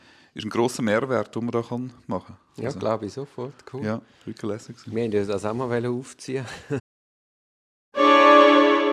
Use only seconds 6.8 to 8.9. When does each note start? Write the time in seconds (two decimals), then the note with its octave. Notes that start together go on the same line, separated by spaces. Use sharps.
7.97 D4 E4 G#4 C#5 D5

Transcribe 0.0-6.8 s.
ist ein grosser Mehrwert, den man da kann machen kann. Ja, also, glaube ich sofort. Cool. Ja, wirklich lässig. Wir haben das auch mal aufziehen.